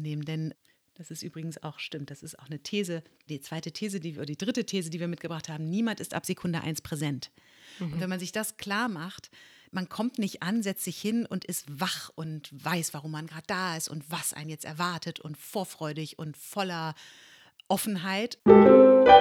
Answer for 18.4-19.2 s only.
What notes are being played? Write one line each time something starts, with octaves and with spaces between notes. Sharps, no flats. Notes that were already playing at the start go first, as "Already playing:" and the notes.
G#3 G4 A4
C4
B4 D5 G5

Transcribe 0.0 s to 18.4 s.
nehmen, denn das ist übrigens auch stimmt. Das ist auch eine These, die zweite These, die, oder die dritte These, die wir mitgebracht haben. Niemand ist ab Sekunde eins präsent. Mhm. Und wenn man sich das klar macht, man kommt nicht an, setzt sich hin und ist wach und weiß, warum man gerade da ist und was einen jetzt erwartet und vorfreudig und voller Offenheit,